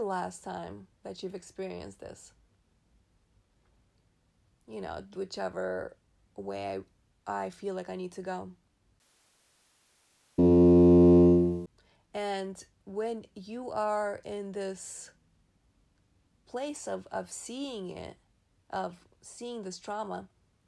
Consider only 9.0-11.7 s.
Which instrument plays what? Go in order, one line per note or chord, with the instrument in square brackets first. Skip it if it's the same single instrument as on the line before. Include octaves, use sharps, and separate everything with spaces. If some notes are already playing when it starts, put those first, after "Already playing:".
[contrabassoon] F2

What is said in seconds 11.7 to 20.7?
and when you are in this place of, of seeing it, of seeing this trauma,